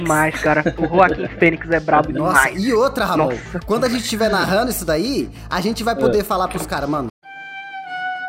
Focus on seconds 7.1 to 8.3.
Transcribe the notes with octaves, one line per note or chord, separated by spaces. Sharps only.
G5
F#5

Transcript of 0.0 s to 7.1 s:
demais, cara. O Joaquim Fênix é brabo Nossa, demais. e outra, Ramon. Nossa. Quando a gente estiver narrando isso daí, a gente vai poder falar pros caras, mano,